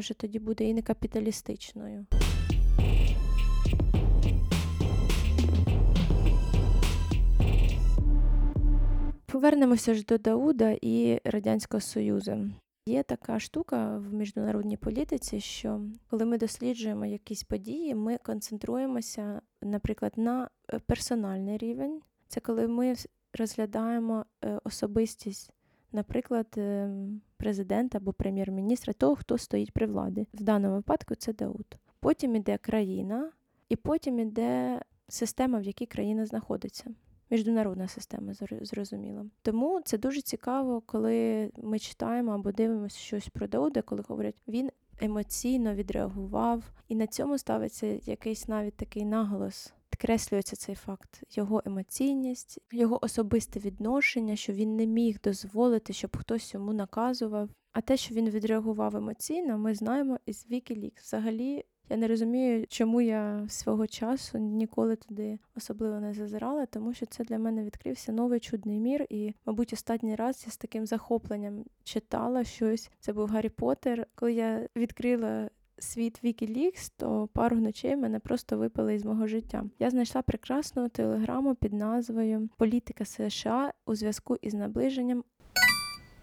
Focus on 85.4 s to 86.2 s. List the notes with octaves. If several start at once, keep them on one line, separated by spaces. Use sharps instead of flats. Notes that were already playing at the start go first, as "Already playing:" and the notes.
F#5
B5
D6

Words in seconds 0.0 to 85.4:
вже тоді буде і не капіталістичною. Повернемося ж до Дауда і Радянського Союзу. Є така штука в міжнародній політиці, що коли ми досліджуємо якісь події, ми концентруємося, наприклад, на е, персональний рівень. Це коли ми розглядаємо е, особистість, наприклад, е, президента або прем'єр-міністра, того, хто стоїть при владі. В даному випадку це Дауд. Потім іде країна, і потім іде система, в якій країна знаходиться міжнародна система, зрозуміло. Тому це дуже цікаво, коли ми читаємо або дивимося щось про Дауда, коли говорять, він емоційно відреагував, і на цьому ставиться якийсь навіть такий наголос. Підкреслюється цей факт, його емоційність, його особисте відношення, що він не міг дозволити, щоб хтось йому наказував. А те, що він відреагував емоційно, ми знаємо із Wikileaks. Взагалі я не розумію, чому я свого часу ніколи туди особливо не зазирала, тому що це для мене відкрився новий чудний мір. І, мабуть, останній раз я з таким захопленням читала щось. Це був Гаррі Поттер. Коли я відкрила. Світ Wikileaks, то пару ночей мене просто випали із мого життя. Я знайшла прекрасну телеграму під назвою Політика США у зв'язку із наближенням